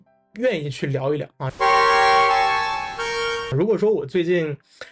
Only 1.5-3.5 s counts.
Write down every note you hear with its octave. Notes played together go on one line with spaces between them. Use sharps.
G4 A#4 C#5 C6 C#6
G#5 A5 C#6 E6
A#4 C#6 F6 G6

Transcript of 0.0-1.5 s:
愿意去聊一聊啊。